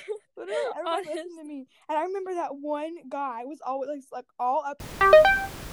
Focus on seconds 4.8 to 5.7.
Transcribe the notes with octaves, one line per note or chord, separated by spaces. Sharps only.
G4
D#5
G5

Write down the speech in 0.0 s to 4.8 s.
Literally, everyone Honest. listened to me, and I remember that one guy was always like, like all up